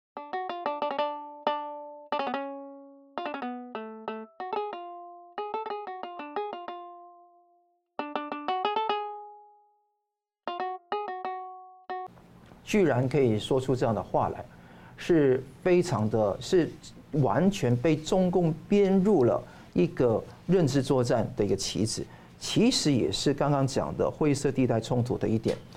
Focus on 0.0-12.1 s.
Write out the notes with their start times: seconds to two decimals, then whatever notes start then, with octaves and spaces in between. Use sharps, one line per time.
0.17 D4
0.33 F#4
0.49 F4
0.66 D4
0.82 D4
0.91 C#4
0.99 D4
1.47 D4
2.12 D4
2.19 C#4
2.27 B3
2.34 C#4
3.18 F4
3.26 D4
3.34 C#4
3.42 B3
3.75 A3
4.08 A3
4.40 F#4
4.53 A4
4.56 G#4
4.73 F4
5.38 G#4
5.54 A4
5.66 A4
5.70 G#4
5.87 F#4
6.03 F4
6.19 D4
6.36 G#4
6.53 F4
6.68 F4
7.99 D4
8.15 D4
8.32 D4
8.48 F#4
8.65 G#4
8.76 A4
8.89 G#4
10.47 F4
10.60 F#4
10.92 G#4
11.08 F#4
11.25 F#4
11.90 F#4